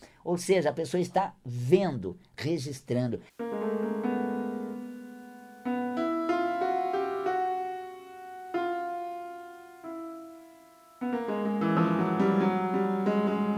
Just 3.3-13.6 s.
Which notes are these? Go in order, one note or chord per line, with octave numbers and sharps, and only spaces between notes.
A#3
G#3
A3
A#3
B3
B3
E4
F4
F#4
G4
F#4
F4
E4
B3
A#3
G#3
G#3
E3
F3
F#3
G3
F#3
G3
G#3
G#3